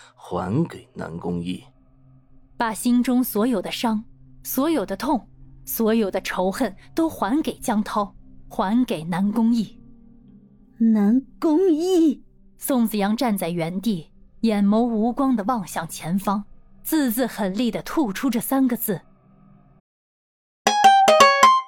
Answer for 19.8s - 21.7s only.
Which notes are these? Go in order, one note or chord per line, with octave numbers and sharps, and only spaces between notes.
G#5
G5
D#5
C#5
C6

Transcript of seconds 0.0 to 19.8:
还给南宫义，把心中所有的伤、所有的痛、所有的仇恨都还给江涛，还给南宫义。南宫义，宋子阳站在原地，眼眸无光的望向前方，字字狠厉的吐出这三个字。